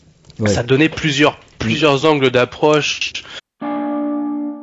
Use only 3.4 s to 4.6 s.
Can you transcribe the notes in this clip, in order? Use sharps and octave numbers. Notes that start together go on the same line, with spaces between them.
A#3 D4 D5 F5 G#5